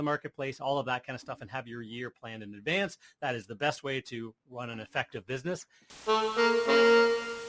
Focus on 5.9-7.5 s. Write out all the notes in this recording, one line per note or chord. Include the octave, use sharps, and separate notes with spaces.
A3
A#3
C#3 A#3